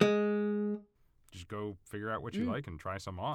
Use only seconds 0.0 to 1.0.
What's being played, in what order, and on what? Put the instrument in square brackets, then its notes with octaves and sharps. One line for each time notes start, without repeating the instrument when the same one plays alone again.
[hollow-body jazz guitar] G#3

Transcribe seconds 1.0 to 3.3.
just go figure out what you Mm. like and try some on.